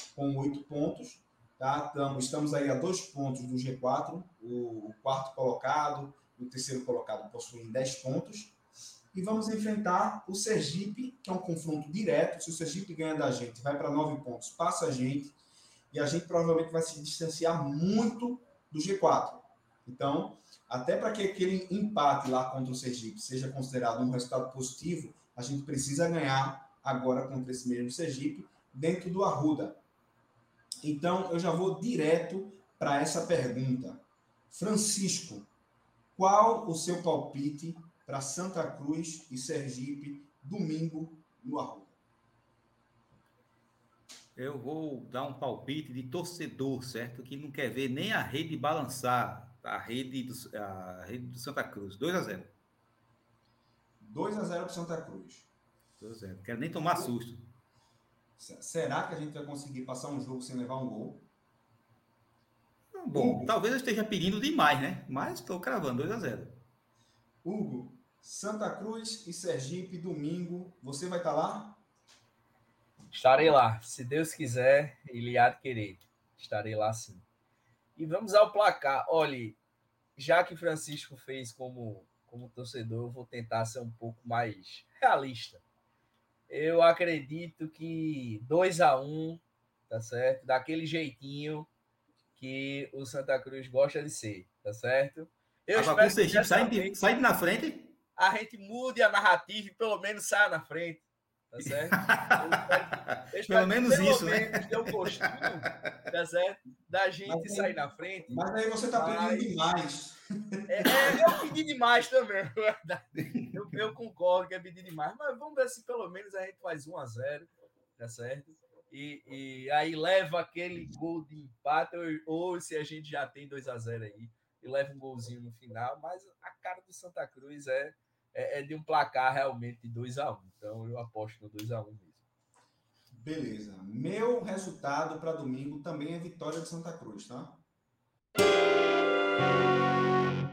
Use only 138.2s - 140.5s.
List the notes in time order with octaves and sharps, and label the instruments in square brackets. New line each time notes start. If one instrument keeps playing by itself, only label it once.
[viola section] F3 B4 F5 [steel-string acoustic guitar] D4 G4 G#4 [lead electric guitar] E4 F4
[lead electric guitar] F#2 C#3 [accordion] F#4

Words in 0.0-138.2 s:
com oito pontos. Tá? Estamos, estamos aí a dois pontos do G4. O, o quarto colocado o terceiro colocado possuem dez pontos. E vamos enfrentar o Sergipe, que é um confronto direto. Se o Sergipe ganha da gente, vai para nove pontos, passa a gente. E a gente provavelmente vai se distanciar muito do G4. Então, até para que aquele empate lá contra o Sergipe seja considerado um resultado positivo, a gente precisa ganhar agora contra esse mesmo Sergipe dentro do Arruda. Então, eu já vou direto para essa pergunta. Francisco, qual o seu palpite para Santa Cruz e Sergipe domingo no Arruda? Eu vou dar um palpite de torcedor, certo? Que não quer ver nem a rede balançar, a rede do, a rede do Santa Cruz. 2 a 0 2 a 0 para Santa Cruz. 2 a 0 Quero nem tomar susto. Será que a gente vai conseguir passar um jogo sem levar um gol? Bom, Hugo. talvez eu esteja pedindo demais, né? Mas estou cravando 2 a 0 Hugo, Santa Cruz e Sergipe, domingo. Você vai estar lá? Estarei lá, se Deus quiser, ele há de querer. Estarei lá sim. E vamos ao placar. Olhe, já que Francisco fez como, como torcedor, eu vou tentar ser um pouco mais realista. Eu acredito que 2 a 1 um, tá certo? Daquele jeitinho que o Santa Cruz gosta de ser, tá certo? Eu Agora, espero que sai, sai na frente. A gente mude a narrativa e pelo menos saia na frente. Tá certo? Eu espero, eu espero pelo menos pelo isso, né? menos né? Dê um gostinho, tá certo? Da gente mas, sair na frente. Mas aí você tá mas... pedindo demais. É, é, eu pedi demais também, verdade. Eu, eu concordo que é pedir demais, mas vamos ver se pelo menos a gente faz 1 a 0 tá certo? E, e aí leva aquele gol de empate, ou, ou se a gente já tem 2 a 0 aí, e leva um golzinho no final, mas a cara do Santa Cruz é é, é de um placar realmente de 2 a 1 um. Então eu aposto no 2 a 1 um mesmo. Beleza. Meu resultado para domingo também é vitória de Santa Cruz, tá?